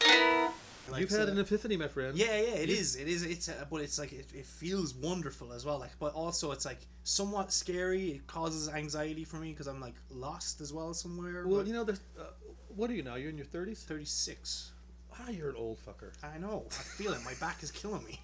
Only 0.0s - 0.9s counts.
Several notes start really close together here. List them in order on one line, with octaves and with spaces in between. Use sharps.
A#4 D#4 B3 E4